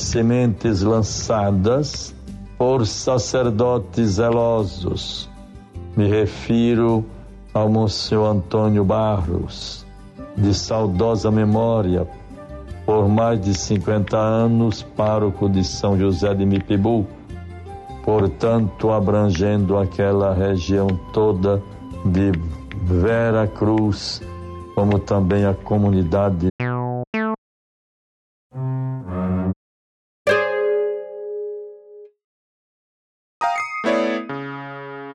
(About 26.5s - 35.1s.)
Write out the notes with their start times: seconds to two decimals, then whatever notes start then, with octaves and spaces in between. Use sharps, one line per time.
26.60 B2
27.14 A3
28.55 C3
29.06 F#2
30.27 G#4 C5 D5
33.41 F5 G5 A#5 D#6
33.56 D#6 C7 C#7
33.84 A3 B3 E4 C#5 D5
34.29 C#3